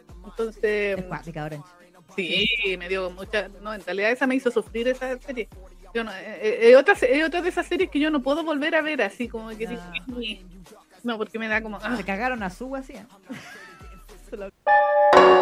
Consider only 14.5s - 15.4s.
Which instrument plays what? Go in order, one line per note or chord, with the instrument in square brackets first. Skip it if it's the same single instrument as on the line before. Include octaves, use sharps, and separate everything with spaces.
[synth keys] D5 G#5 A6
[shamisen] F#3 C#5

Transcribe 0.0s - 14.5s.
entonces Es cuática Orange. sí me dio mucha, no en realidad esa me hizo sufrir esa serie. Yo no, eh, eh, es otra, es otra de esas series que yo no puedo volver a ver así como que. No porque me da como ah, Se cagaron a su así. ¿eh? Se lo